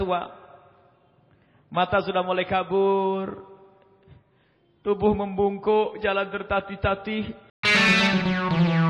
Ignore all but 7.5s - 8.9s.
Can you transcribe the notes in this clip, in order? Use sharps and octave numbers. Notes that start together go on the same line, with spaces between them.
G#3
G3 A3
F#3
G3
F#3
F#3
E3
F3
E3